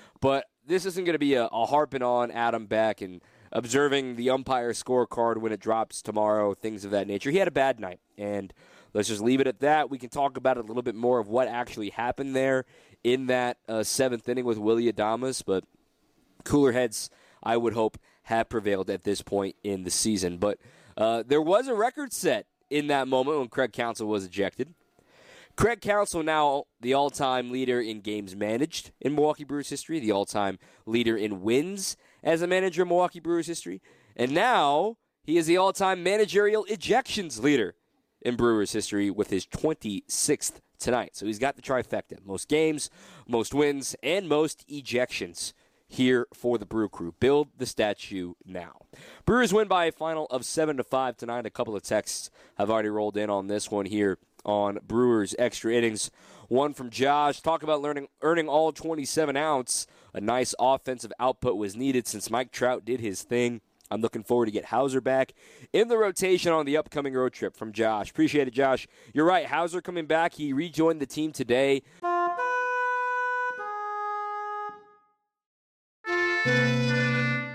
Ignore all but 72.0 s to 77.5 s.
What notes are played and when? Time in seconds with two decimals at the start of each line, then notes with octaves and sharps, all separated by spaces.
72.03 F4
72.38 B4
73.58 G#4
76.07 F4 A4
76.45 C3 A#3 C4 B4
76.88 D4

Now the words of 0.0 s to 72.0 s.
But this isn't going to be a, a harping on Adam Beck and observing the umpire scorecard when it drops tomorrow, things of that nature. He had a bad night, and let's just leave it at that. We can talk about a little bit more of what actually happened there in that uh, seventh inning with Willy Adames, but cooler heads, I would hope, have prevailed at this point in the season. But uh, there was a record set in that moment when Craig Counsell was ejected. Craig Counsell now the all-time leader in games managed in Milwaukee Brewers history, the all-time leader in wins as a manager in Milwaukee Brewers history, and now he is the all-time managerial ejections leader in Brewers history with his 26th tonight. So he's got the trifecta: most games, most wins, and most ejections here for the Brew Crew. Build the statue now. Brewers win by a final of seven to five tonight. A couple of texts have already rolled in on this one here on Brewers extra innings. One from Josh. Talk about learning, earning all 27 ounce. A nice offensive output was needed since Mike Trout did his thing. I'm looking forward to get Houser back in the rotation on the upcoming road trip from Josh. Appreciate it, Josh. You're right. Houser coming back. He rejoined the team today.